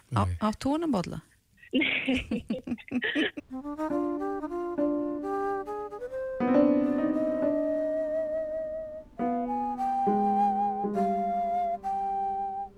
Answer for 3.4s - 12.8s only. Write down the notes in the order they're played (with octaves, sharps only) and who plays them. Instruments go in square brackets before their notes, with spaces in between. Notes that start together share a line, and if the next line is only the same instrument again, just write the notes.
[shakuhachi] C4
D4
D#4
[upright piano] D4 [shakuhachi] F4
[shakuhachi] G4
D#4
F4
[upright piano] D4 [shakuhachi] F4
[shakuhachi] G4
G#4
G#4
B4
C5
[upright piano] B3
C4
D4
[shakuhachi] D5
[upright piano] D#4
[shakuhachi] D#5
[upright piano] D4
[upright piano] B3 [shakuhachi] F5
[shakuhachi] G#5
G5
[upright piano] G#3
G#3
[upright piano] G3 [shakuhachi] F5
[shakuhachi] G5